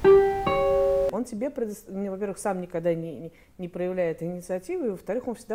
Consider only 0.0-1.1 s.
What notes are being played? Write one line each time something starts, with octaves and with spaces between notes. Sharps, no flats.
G4
C#5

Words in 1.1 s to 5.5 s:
он тебе, предоставляет, во-первых, сам никогда не, не, не проявляет инициативы, и, во-вторых, он всегда